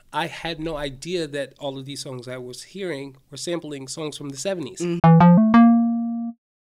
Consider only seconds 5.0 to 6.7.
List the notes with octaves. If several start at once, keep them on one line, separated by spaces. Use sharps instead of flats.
E3
F3
A3
A#3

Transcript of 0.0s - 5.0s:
I had no idea that all of these songs I was hearing were sampling songs from the 70s